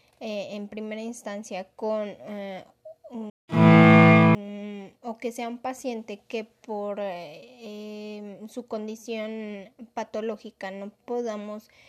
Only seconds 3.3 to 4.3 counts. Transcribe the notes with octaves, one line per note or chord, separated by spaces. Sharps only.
A2 E3